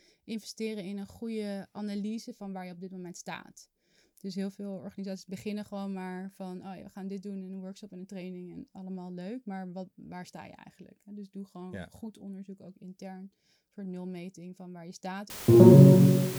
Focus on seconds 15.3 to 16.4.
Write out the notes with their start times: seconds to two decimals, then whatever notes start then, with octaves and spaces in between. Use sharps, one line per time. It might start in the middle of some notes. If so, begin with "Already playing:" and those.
15.48 A#2
15.60 F#3
15.71 C#3